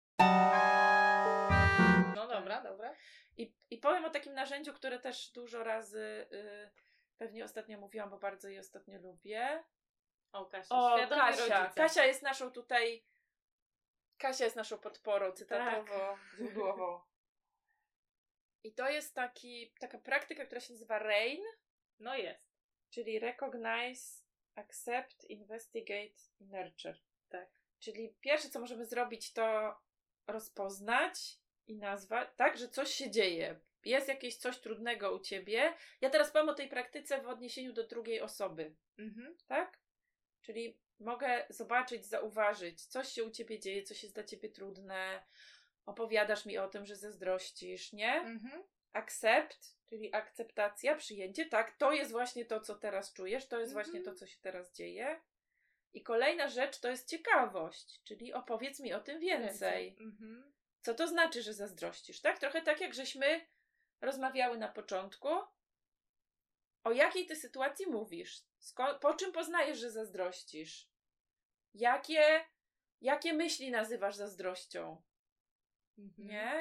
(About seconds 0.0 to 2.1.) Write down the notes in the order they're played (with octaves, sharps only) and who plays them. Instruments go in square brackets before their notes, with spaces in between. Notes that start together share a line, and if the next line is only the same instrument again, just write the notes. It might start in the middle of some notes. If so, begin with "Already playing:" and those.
[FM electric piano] F#3 [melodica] G3 D#5 [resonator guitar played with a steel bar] F#5 A5
[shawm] G#5 [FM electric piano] C6 G#6
[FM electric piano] A4
[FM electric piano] E2 G2 [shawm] G4
[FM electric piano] F3 F#3 A3 [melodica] F#4 A#4 B4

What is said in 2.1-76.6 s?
No dobra, dobra. I, I powiem o takim narzędziu, które też dużo razy y, pewnie ostatnio mówiłam, bo bardzo je ostatnio lubię. O, Kasia, O, Kasia. rodzice. Kasia jest naszą tutaj. Kasia jest naszą podporą cytatowo, Tak. źródłową. I to jest taki, taka praktyka, która się nazywa RAIN, No jest. czyli Recognize, Accept, Investigate i Nurture. Tak. Czyli pierwsze, co możemy zrobić, to rozpoznać i nazwać, tak, że coś się dzieje. Jest jakieś coś trudnego u ciebie. Ja teraz powiem o tej praktyce w odniesieniu do drugiej osoby Mhm. tak? Czyli mogę zobaczyć, zauważyć, coś się u ciebie dzieje, coś jest dla ciebie trudne, opowiadasz mi o tym, że zazdrościsz, nie? Mhm. Accept, czyli akceptacja, przyjęcie, tak, to jest właśnie to, co teraz czujesz, to jest Mhm. właśnie to, co się teraz dzieje. I kolejna rzecz to jest ciekawość, czyli opowiedz mi o tym więcej. Mhm. Co to znaczy, że zazdrościsz, tak? Trochę tak, jak żeśmy rozmawiały na początku. O jakiej ty sytuacji mówisz? Sko- po czym poznajesz, że zazdrościsz? Jakie, jakie myśli nazywasz zazdrością? Mhm. Nie?